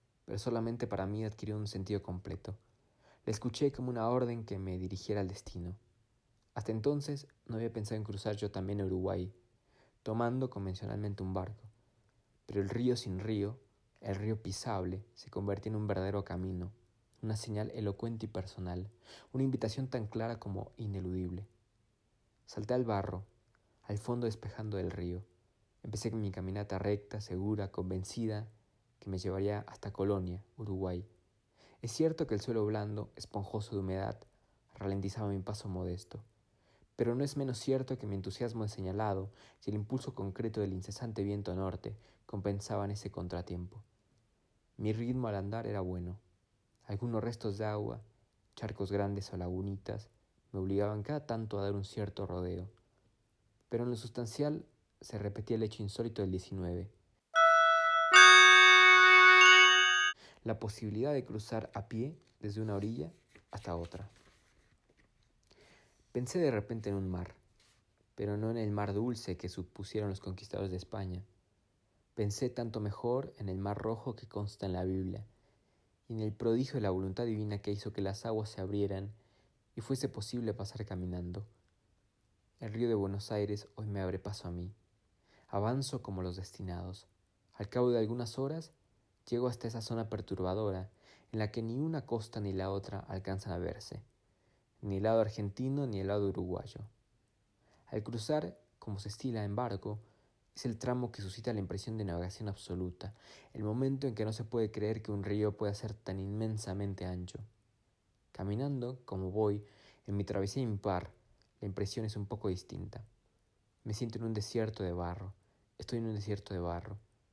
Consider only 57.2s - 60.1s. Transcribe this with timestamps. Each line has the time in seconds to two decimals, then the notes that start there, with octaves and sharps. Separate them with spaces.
57.36 E5 F#6
58.14 F#4 D#6 G6 G#6
59.41 F7 F#7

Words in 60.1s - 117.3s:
la posibilidad de cruzar a pie desde una orilla hasta otra. Pensé de repente en un mar, pero no en el mar dulce que supusieron los conquistadores de España. Pensé tanto mejor en el mar rojo que consta en la Biblia, y en el prodigio de la voluntad divina que hizo que las aguas se abrieran y fuese posible pasar caminando. El río de Buenos Aires hoy me abre paso a mí. Avanzo como los destinados. Al cabo de algunas horas, llego hasta esa zona perturbadora en la que ni una costa ni la otra alcanzan a verse, ni el lado argentino ni el lado uruguayo. Al cruzar, como se estila en barco, es el tramo que suscita la impresión de navegación absoluta, el momento en que no se puede creer que un río pueda ser tan inmensamente ancho. Caminando, como voy, en mi travesía impar, la impresión es un poco distinta. Me siento en un desierto de barro. Estoy en un desierto de barro.